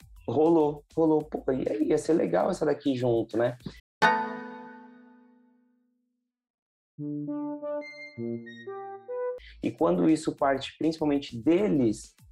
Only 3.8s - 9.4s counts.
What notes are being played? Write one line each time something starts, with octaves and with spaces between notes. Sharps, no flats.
A3 B3 A#5
D3
D4
D4
C7
A#2
A#6
G4
B4